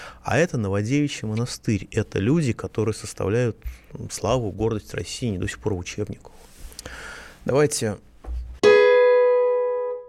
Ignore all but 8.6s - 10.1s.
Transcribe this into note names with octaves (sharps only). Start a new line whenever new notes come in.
G#4 B4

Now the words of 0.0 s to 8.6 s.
А это Новодевичий монастырь. Это люди, которые составляют славу, гордость России не до сих пор в учебниках. Давайте.